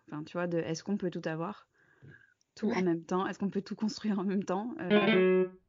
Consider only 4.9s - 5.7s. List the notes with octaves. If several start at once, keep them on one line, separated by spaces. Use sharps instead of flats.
G#3
F4
G3
A3
F#3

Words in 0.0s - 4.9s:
Enfin, tu vois, de est-ce qu'on peut tout avoir? Tout en même temps? Est-ce qu'on peut tout construire en même temps